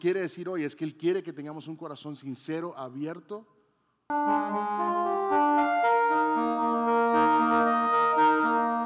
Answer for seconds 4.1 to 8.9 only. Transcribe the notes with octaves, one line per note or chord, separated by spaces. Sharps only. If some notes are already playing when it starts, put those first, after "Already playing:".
Already playing: D4
G#3
G#3
F4
G4
D4
F5
A#4
D#4
A#3
A#3
A#4
D#4
A#3
D#5
A#4
D#4
A#3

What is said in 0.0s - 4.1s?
quiere decir hoy es que Él quiere que tengamos un corazón sincero, abierto,